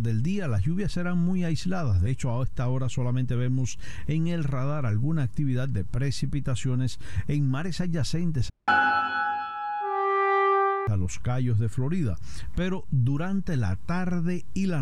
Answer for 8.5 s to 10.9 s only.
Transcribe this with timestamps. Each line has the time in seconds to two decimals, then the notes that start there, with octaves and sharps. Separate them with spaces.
8.68 G#5 E6 F#6
9.83 G4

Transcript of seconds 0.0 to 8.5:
del día las lluvias serán muy aisladas, de hecho a esta hora solamente vemos en el radar alguna actividad de precipitaciones en mares adyacentes